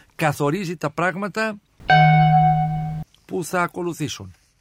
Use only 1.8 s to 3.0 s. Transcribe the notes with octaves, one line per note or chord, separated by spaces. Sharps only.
D#3 F#5